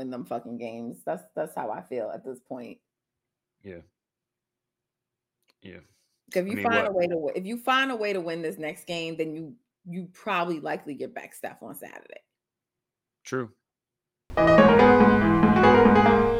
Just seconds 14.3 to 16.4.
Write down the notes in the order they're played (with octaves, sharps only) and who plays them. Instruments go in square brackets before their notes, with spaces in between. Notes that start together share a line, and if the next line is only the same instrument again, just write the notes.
[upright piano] E3 D#5
D#5
G#2 C#5
A#4
B3 G#4
G#2
E3
G#2
F#4
B3 G#4
A#4
G#2
G#4
A#3